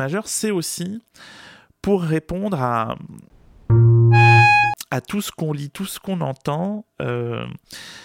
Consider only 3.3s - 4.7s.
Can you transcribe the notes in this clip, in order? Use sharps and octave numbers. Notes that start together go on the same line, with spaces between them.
A#2
G#5